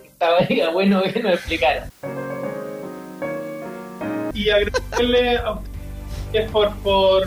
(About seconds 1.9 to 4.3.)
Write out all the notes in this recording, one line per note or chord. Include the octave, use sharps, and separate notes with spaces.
C#3 F#3 A#3 C#5
C5
C#5
D#3 G#3 C4 D#4 C#5
F#3 C4 D#4
D#3 A#3 F4 C#5
F#3 A#3 F4
A#2 G#3 C#4 D#4 F4 D#5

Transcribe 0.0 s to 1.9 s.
Estaría bueno que nos explicaran.